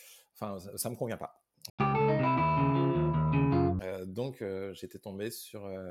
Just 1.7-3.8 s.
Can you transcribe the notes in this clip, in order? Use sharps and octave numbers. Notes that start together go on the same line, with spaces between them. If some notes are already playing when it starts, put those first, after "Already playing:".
C#2 G4
C#2 A4
D#4
C3 E4
D#2 E4
C#3
F3
D#2
D#2
C#3
F#2 F4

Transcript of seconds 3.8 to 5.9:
donc, j'étais tombé sur